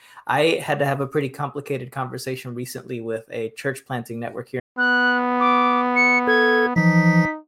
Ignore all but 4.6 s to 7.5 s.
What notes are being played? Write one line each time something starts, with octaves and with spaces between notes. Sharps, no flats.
B3 F#6
D6
C#7
A4 G#6
E3 F3 D#4 B6